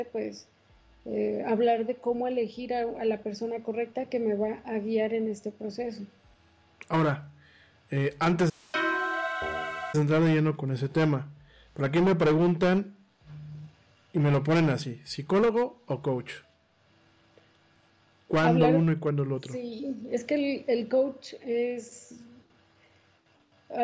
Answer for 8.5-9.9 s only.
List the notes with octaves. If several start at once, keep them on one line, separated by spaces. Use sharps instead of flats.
E4 F#4 D#5 E5 F#5 C6 E6 G6
D#2